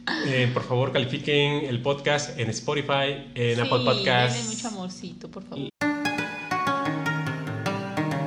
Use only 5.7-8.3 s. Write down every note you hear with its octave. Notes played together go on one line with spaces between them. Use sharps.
D4
G#5
B4
F#4
C#4
D#3
A#4
C3
A2
G3
D#3
C#3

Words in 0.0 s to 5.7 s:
eh, por favor califiquen el podcast en Spotify, en Apple Sí, Podcasts. denle mucho amorcito, por favor.